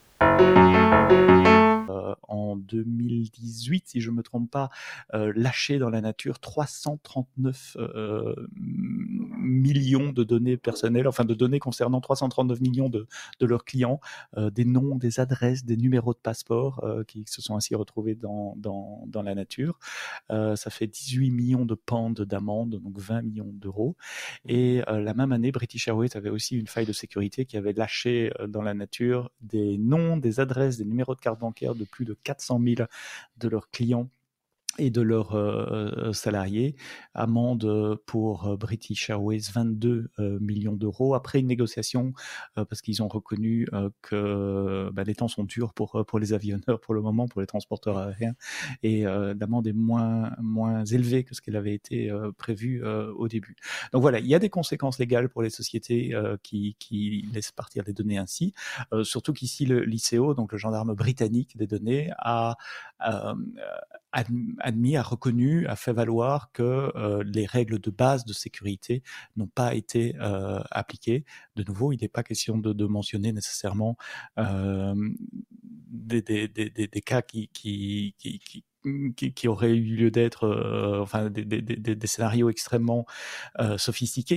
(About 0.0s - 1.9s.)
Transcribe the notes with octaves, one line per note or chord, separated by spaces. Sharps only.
F#1
F#3
F#2
A3
F#1
F#3
F#2
A3